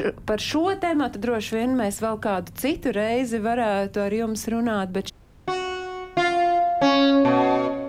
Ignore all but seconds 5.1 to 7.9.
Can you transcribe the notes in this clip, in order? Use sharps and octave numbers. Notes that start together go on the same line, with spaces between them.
F#4
F4
C#4
B2